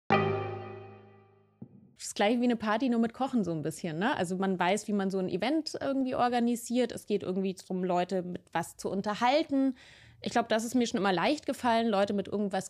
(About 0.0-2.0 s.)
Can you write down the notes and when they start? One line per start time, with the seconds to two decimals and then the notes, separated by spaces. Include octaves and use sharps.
0.10 G#1 G4 D#5